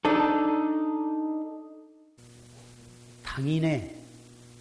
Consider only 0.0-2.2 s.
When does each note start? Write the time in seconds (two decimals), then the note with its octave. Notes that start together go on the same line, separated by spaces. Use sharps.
0.05 D4 D#4 A4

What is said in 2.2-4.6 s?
당인의